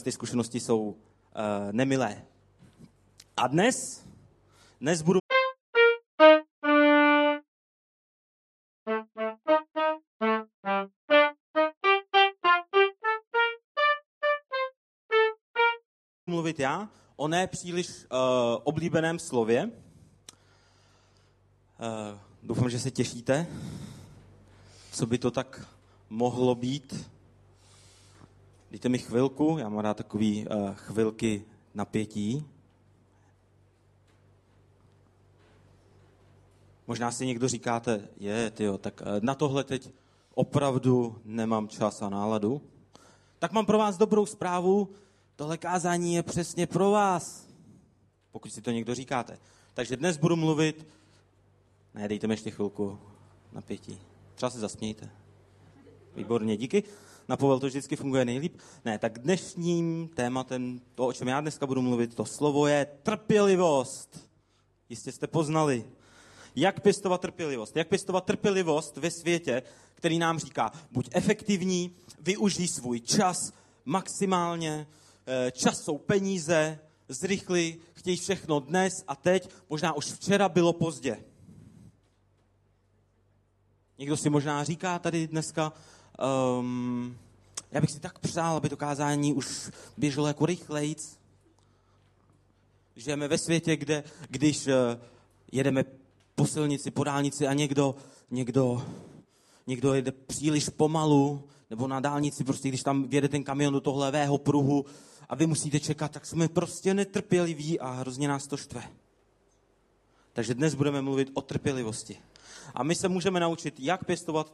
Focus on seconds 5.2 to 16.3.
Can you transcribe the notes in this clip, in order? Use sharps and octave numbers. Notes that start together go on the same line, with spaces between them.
C5
A#4
D#4
D4
A3
A3
D#4
D#4
A3
G3
D4
D#4
G4
G4
F4
G4
A4
A#4
D5
D5
C5
A4
A#4